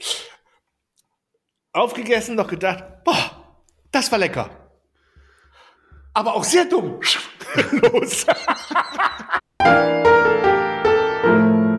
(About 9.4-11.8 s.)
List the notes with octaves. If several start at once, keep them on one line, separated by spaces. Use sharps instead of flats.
G5
E3 A#3 D4 F5
A#4
A4
G4
A4
A2 F3 A3 E4 A#4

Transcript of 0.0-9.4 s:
Aufgegessen, noch gedacht, boah, das war lecker. Aber auch sehr dumm. Los.